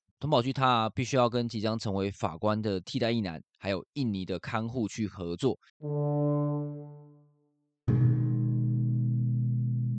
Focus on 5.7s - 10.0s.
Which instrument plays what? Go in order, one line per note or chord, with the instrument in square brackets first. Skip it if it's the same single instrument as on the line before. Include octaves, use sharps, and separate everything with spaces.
[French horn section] D3
[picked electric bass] B2 D#3 G#3